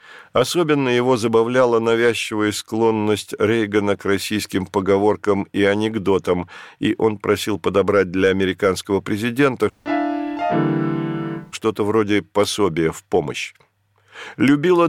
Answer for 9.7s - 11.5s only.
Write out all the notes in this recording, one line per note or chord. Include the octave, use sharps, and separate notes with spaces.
D4 E4 E5 F5 G#5
D#5 F5 A5
D3 E3 G3 A#3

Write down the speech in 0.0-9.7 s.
Особенно его забавляла навязчивая склонность Рейгана к российским поговоркам и анекдотам, и он просил подобрать для американского президента